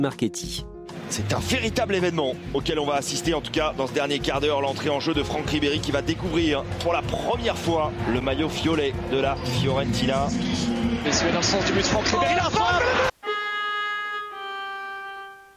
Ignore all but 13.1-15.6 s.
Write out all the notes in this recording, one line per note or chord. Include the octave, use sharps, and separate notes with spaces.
G#4
G4